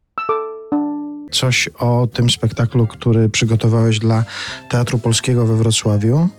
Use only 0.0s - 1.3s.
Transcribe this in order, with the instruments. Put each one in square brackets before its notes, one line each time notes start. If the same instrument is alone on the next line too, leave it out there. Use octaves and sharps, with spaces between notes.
[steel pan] E6
A4 D6
D4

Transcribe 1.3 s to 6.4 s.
coś o tym spektaklu, który przygotowałeś dla Teatru Polskiego we Wrocławiu.